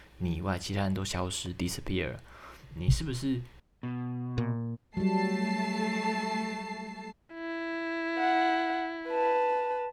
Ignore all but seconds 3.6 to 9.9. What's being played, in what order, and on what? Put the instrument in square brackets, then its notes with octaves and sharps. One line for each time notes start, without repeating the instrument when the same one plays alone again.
[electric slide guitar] B2
[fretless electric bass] A#2
[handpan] F#3 G3 [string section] A3 A5 C7
[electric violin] E4
[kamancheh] F#5
B4 A5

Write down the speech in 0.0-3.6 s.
你以外，其他人都消失 （disappear），你是不是